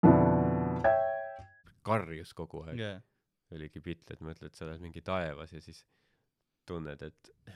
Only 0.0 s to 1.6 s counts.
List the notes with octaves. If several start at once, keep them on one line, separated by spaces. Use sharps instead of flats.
F2 B2 D3 D4 E4
C#5 E5 G5 G#6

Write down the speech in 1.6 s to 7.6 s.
karjus kogu aeg jaa, oligi bitt, et mõtled, sa oled mingi taevas ja siis tunned, et,